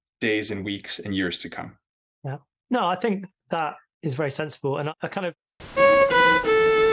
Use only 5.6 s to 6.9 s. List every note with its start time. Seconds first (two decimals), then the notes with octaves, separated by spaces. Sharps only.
5.78 C#5
6.12 B4
6.46 A4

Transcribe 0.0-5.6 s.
days and weeks and years to come. No, I think that is very sensible. And I kind of